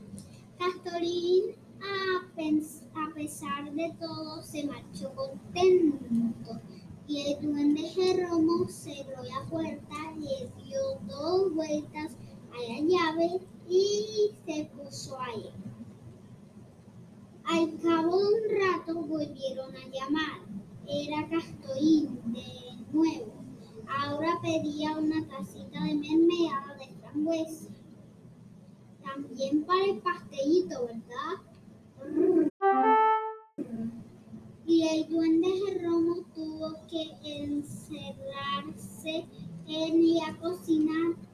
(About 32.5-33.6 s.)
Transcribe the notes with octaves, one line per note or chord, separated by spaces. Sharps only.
G4
C4
A4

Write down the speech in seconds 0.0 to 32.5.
Castorín, a pesar de todo, se marchó contento y el duende Jeromo cerró la puerta, le dio dos vueltas a la llave y se puso ahí. Al cabo de un rato volvieron a llamar. Era Castorín de nuevo. Ahora pedía una tacita de mermelada de frambuesa. También para el pastelito, ¿verdad?